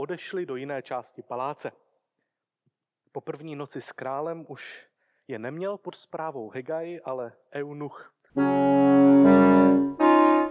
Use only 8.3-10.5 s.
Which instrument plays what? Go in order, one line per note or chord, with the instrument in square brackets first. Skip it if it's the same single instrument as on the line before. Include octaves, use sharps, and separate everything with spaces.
[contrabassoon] C#3 [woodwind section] F#3 C#4
[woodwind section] F#2 G3
C#4 D#4 F4